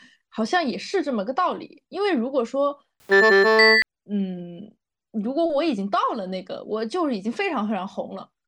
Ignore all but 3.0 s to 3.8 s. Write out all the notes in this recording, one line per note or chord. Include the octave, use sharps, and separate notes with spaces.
G3 A6
A3
G3
A3
B6